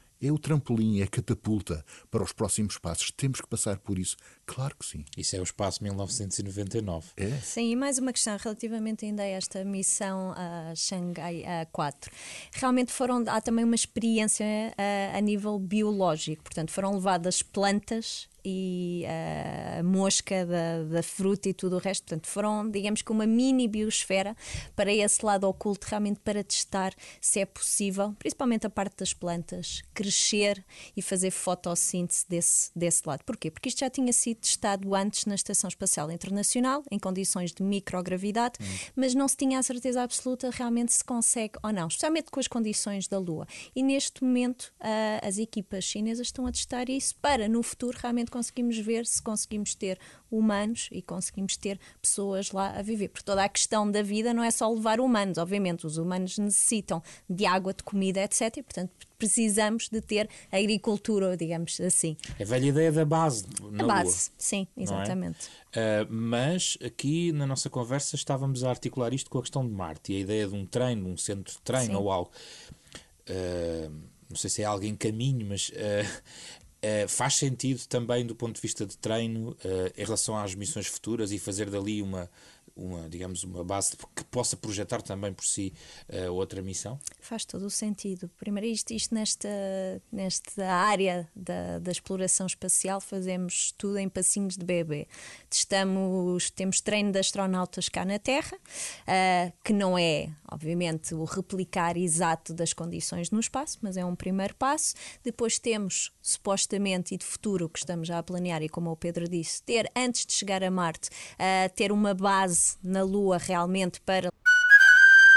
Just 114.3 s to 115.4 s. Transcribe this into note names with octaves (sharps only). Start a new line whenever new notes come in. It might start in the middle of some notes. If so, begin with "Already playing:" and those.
F#6
G#6
G6
F#6
G6